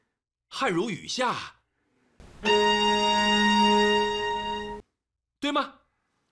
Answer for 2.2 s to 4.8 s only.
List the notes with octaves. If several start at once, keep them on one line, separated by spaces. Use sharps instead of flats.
G#3 A#5